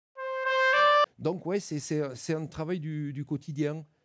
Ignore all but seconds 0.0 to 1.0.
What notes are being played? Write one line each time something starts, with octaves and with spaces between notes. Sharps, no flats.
C5
C5
D5